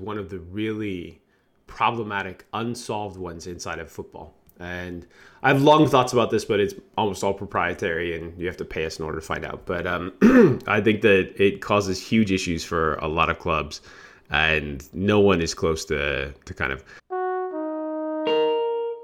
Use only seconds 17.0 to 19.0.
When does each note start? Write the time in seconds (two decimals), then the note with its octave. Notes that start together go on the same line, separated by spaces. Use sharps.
17.11 F#4
17.53 D#4
18.27 A#4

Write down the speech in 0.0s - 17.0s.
one of the really problematic unsolved ones inside of football. And I have long thoughts about this, but it's almost all proprietary, and you have to pay us in order to find out. But um, I think that it causes huge issues for a lot of clubs, and no one is close to to kind of